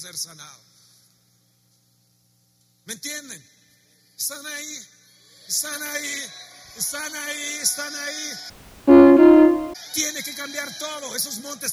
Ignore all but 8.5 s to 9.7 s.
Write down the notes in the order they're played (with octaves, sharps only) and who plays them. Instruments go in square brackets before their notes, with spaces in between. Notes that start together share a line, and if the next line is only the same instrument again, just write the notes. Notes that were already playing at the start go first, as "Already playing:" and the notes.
[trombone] C#4 [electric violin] F4
[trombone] D#4 [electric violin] F4